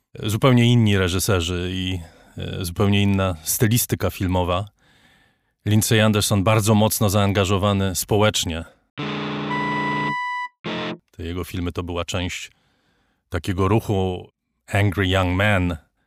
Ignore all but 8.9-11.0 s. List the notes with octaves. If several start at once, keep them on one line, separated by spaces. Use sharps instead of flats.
D3 G#3
B5
F3 A3 D#4